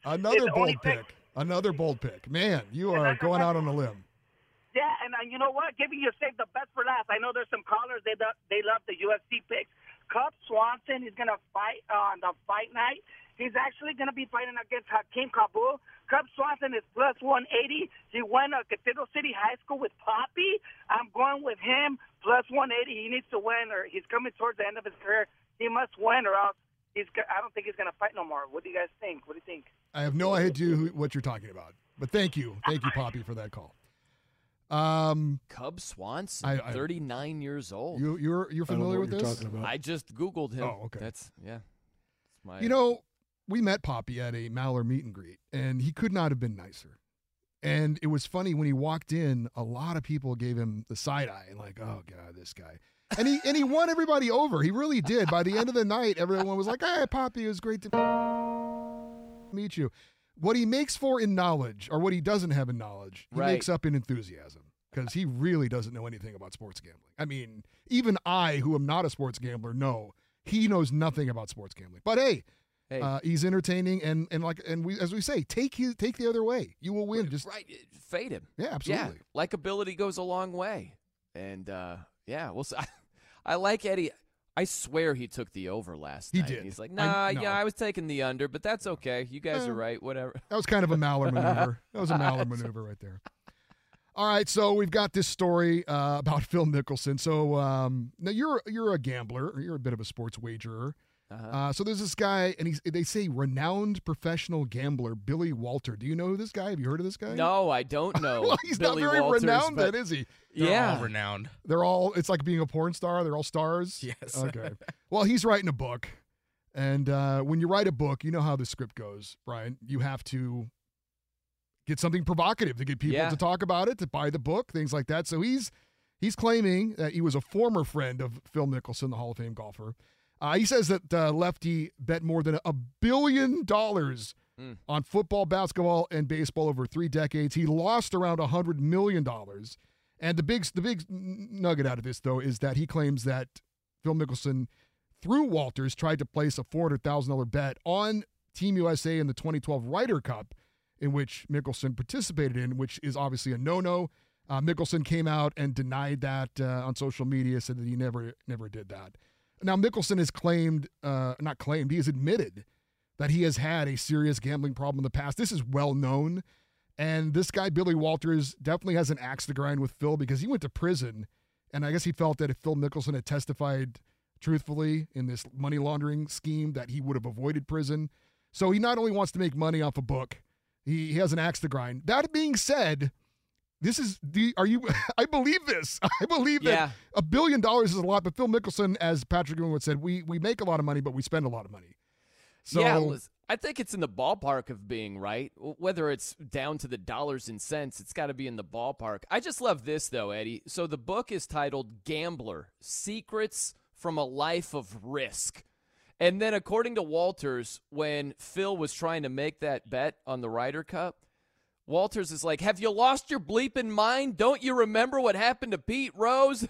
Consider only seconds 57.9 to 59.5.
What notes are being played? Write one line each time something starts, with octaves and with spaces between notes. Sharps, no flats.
A#3 D#5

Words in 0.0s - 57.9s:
Another the only bold pick. Another bold pick. Man, you are going out on a limb. Yeah, and uh, you know what? Giving you save the best for last. I know there's some callers they do- they love the UFC picks. Cub Swanson is gonna fight uh, on the fight night. He's actually gonna be fighting against Hakeem Kabul. Cub Swanson is plus 180. He went to Cathedral City High School with Poppy. I'm going with him plus 180. He needs to win, or he's coming towards the end of his career. He must win, or else he's. I don't think he's gonna fight no more. What do you guys think? What do you think? I have no idea who, what you're talking about, but thank you, thank you, Poppy, for that call. Um, Cub Swanson, I- I- 39 years old. you you're you're familiar with this? I just Googled him. Oh, okay. That's, yeah. It's my, You know, we met Poppy at a Maller meet and greet, and he could not have been nicer. And it was funny when he walked in, a lot of people gave him the side eye and like, oh god, this guy. And he and he won everybody over. He really did. By the end of the night, everyone was like, "Hey, Poppy, it was great to